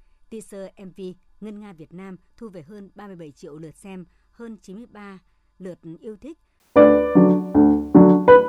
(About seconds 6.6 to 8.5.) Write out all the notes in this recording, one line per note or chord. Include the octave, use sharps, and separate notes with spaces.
D2 B4 D5
D3 F#3
D2
D3 F#3
B4